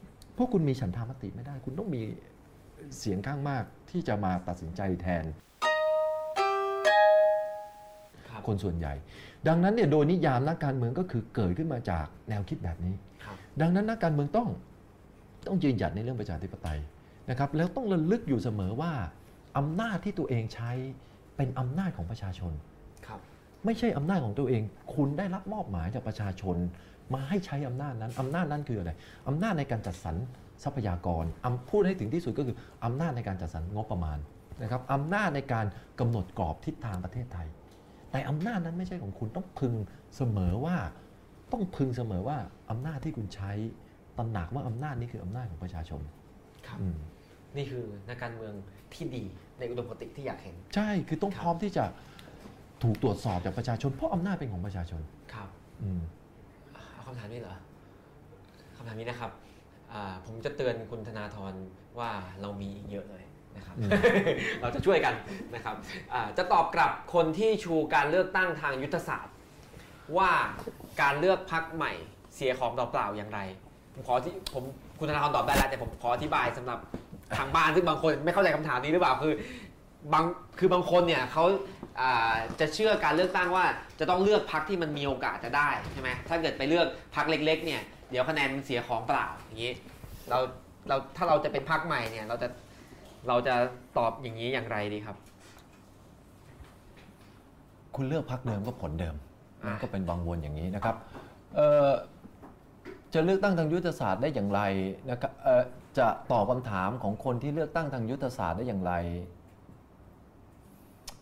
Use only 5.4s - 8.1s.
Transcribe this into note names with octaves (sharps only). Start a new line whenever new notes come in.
D#5 A#5 D#6
G4 E5 G5
D#5 G#5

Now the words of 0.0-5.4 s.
เพราะคุณมีฉันทามติไม่ได้ คุณต้องมีเสียงข้างมากที่จะมาตัดสินใจแทน